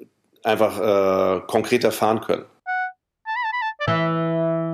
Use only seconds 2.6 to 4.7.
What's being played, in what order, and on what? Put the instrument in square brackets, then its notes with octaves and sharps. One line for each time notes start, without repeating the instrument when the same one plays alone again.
[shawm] F#5
A5
B5
A5
B5
A5
D5
[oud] E3 [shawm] E5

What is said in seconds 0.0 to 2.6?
einfach äh, konkreter fahren können.